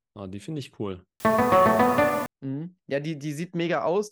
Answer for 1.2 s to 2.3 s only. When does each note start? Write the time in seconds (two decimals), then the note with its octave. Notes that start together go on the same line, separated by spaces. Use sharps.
1.25 A3
1.38 B3
1.52 F#3
1.66 A3
1.79 B3
1.98 D4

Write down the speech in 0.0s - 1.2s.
Oh, die finde ich cool.